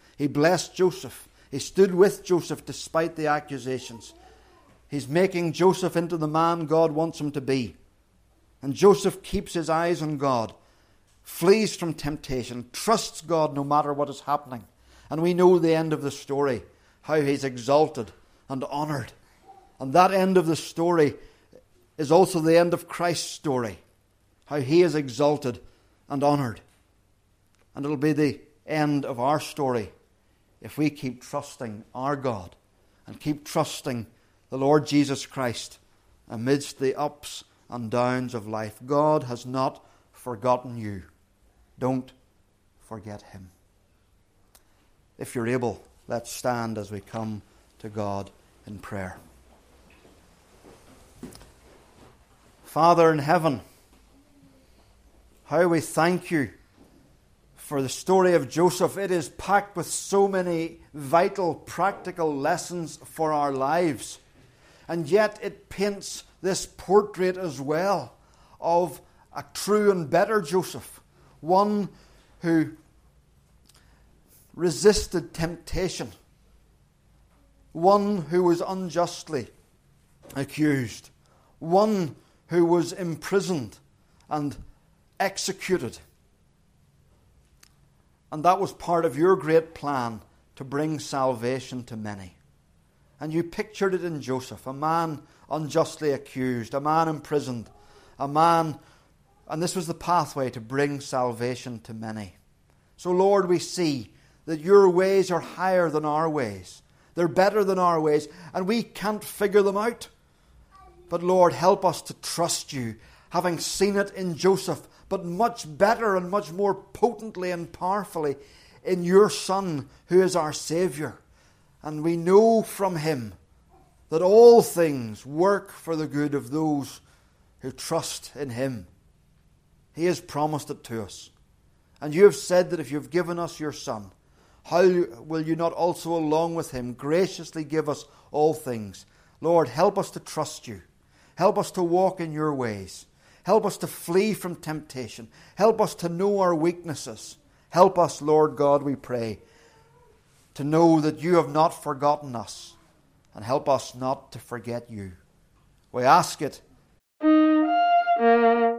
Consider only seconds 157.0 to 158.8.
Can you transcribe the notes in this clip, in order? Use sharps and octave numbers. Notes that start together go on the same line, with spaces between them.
D#4
F5
A#3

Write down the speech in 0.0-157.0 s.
He blessed Joseph. He stood with Joseph despite the accusations. He's making Joseph into the man God wants him to be. And Joseph keeps his eyes on God, flees from temptation, trusts God no matter what is happening. And we know the end of the story how he's exalted and honoured. And that end of the story is also the end of Christ's story how he is exalted and honoured. And it'll be the end of our story if we keep trusting our God and keep trusting the Lord Jesus Christ amidst the ups and downs of life. God has not forgotten you. Don't forget him. If you're able, let's stand as we come to God in prayer. Father in heaven, how we thank you for the story of Joseph. It is packed with so many vital, practical lessons for our lives. And yet it paints this portrait as well of a true and better Joseph, one who resisted temptation, one who was unjustly accused, one who was imprisoned and executed. And that was part of your great plan to bring salvation to many. And you pictured it in Joseph, a man unjustly accused, a man imprisoned, a man, and this was the pathway to bring salvation to many. So, Lord, we see that your ways are higher than our ways. They're better than our ways, and we can't figure them out. But Lord, help us to trust you, having seen it in Joseph, but much better and much more potently and powerfully in your Son, who is our Saviour. And we know from him that all things work for the good of those who trust in him. He has promised it to us. And you have said that if you've given us your Son, how will you not also, along with him, graciously give us all things? Lord, help us to trust you. Help us to walk in your ways. Help us to flee from temptation. Help us to know our weaknesses. Help us, Lord God, we pray, to know that you have not forgotten us. And help us not to forget you. We ask it